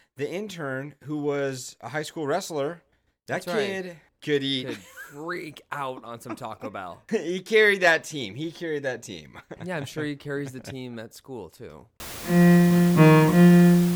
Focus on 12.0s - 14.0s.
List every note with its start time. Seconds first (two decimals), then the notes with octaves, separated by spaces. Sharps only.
12.26 F3
12.96 D#3
13.32 F3